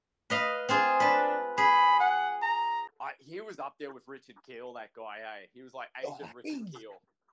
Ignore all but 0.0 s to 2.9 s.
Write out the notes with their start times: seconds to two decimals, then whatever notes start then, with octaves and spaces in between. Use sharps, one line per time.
0.30 B4 D#5 F5
0.69 C4 F4 G#4
1.00 D4 B4 A5
1.58 G#4 B5
2.00 F#5
2.42 A#5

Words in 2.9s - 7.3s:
I, he was up there with Richard Kiel, that guy. Hey, he was like Asian Oh, Richard Kiel.